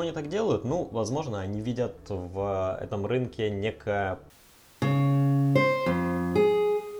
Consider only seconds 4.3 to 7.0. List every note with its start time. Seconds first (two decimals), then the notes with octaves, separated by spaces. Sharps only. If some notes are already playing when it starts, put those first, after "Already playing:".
4.82 C#3
5.55 C5
5.86 F2
6.36 G#4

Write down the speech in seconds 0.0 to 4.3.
они так делают? Ну, возможно, они видят в этом рынке некое